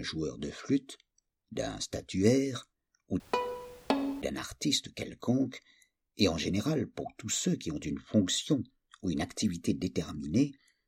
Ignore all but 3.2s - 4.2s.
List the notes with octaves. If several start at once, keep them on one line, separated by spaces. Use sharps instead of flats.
B4
C#4 A5